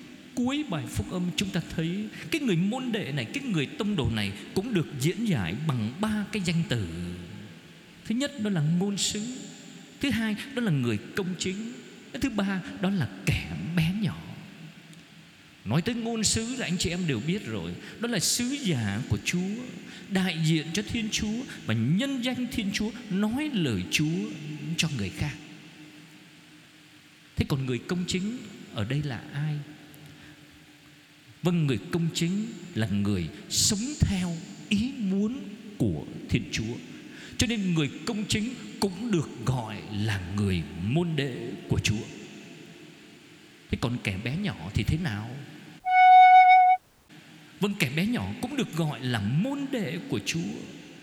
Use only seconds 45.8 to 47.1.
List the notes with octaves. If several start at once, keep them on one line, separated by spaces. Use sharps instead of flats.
F#5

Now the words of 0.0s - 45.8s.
Cuối bài phúc âm chúng ta thấy Cái người môn đệ này, Cái người tông đồ này Cũng được diễn giải bằng ba cái danh từ. Thứ nhất đó là ngôn sứ Thứ hai, đó là người công chính. Thứ ba, đó là kẻ bé nhỏ. Nói tới ngôn sứ là anh chị em đều biết rồi. Đó là sứ giả của Chúa, Đại diện cho Thiên Chúa Và nhân danh Thiên Chúa Nói lời Chúa cho người khác. Thế còn người công chính Ở đây là ai? Vâng người công chính Là người sống theo ý muốn của Thiên Chúa. Cho nên người công chính cũng được gọi là người môn đệ của Chúa. Thế còn kẻ bé nhỏ thì thế nào?